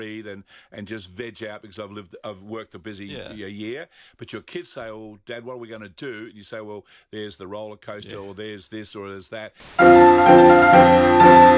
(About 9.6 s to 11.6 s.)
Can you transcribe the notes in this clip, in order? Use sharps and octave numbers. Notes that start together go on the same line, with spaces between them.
F2 D3 F3 C4 F5
A5
F5
F2 D3 F3 C4 G5
A5
F5
F5
F2 D3 F3 C4 G5
F2 D3 F3 C4 A5
A5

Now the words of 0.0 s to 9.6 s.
read and and just veg out because I've lived, I've worked a busy Yeah. year." But your kids say, "Well, Dad, what are we going to do?" And you say, "Well, there's the roller coaster, or there's this, or there's that.